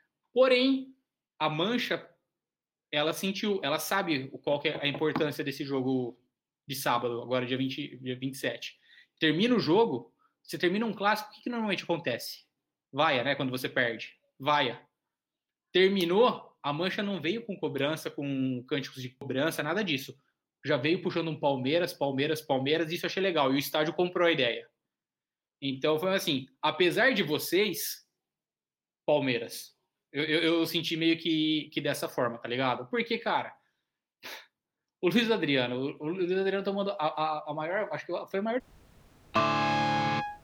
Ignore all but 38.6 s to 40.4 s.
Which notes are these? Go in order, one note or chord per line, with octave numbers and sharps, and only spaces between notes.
A2 D3 D4 C5 E5 G#5 C6 D6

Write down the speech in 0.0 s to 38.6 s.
Porém, a Mancha, ela sentiu, ela sabe qual é a importância desse jogo de sábado, agora dia, 20, dia 27. Termina o jogo, você termina um clássico, o que, que normalmente acontece? Vaia, né? Quando você perde. Vaia. Terminou, a mancha não veio com cobrança, com cânticos de cobrança, nada disso. Já veio puxando um Palmeiras, Palmeiras, Palmeiras, isso eu achei legal. E o estádio comprou a ideia. Então foi assim, apesar de vocês, Palmeiras, eu, eu, eu senti meio que, que dessa forma, tá ligado? Porque, cara, o Luiz Adriano, o Luiz Adriano tomando a, a, a maior, acho que foi maior